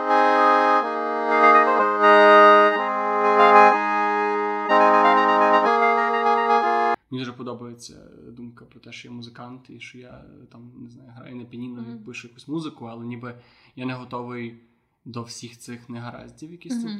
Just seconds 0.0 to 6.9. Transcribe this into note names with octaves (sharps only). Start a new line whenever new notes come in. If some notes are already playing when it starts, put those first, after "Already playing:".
Already playing: C4 D#4 G#4
G#5
A#3 D#4 G#4
F5
F5
D#5
C5
G#3 D#4 G#4 C5
A#5
G#3 C4 G#4
G#5
F5
G#5
G#3 D#4 G#4
G#3 C4 D#4 A#5
G#5
G#5
F5
A#5
A#5
G#5
A#5
A#3 G#4 G#5
F5
A#4
A#5
G#5
A#5
G#5
A#3 F4 G#4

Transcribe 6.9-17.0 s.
мені дуже подобається думка про те, що я музикант, і що я там не знаю, граю на пініно mm-hmm. пишу якусь музику, але ніби я не готовий до всіх цих негараздів, які з цим mm-hmm.